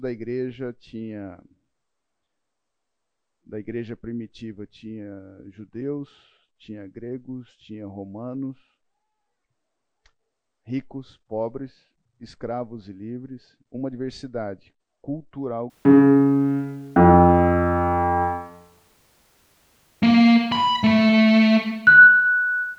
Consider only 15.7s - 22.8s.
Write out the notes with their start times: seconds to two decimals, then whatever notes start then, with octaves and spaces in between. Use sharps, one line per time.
15.85 C#3
16.96 F2
20.03 A#3
20.52 B5
20.84 A3
21.87 F#6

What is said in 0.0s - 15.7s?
da igreja tinha da igreja primitiva tinha judeus, tinha gregos, tinha romanos, ricos, pobres, escravos e livres, uma diversidade cultural